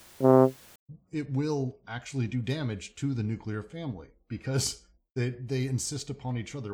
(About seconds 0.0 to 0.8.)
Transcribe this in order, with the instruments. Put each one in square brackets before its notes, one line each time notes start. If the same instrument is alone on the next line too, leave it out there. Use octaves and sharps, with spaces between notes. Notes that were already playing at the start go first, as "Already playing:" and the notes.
[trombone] C3